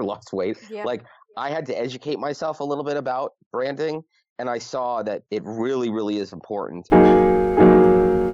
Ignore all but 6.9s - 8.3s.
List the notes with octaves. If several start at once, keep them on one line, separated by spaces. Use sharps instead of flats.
F#3 A#3 D#4 G#4
F#3 A#3 D#4 G#4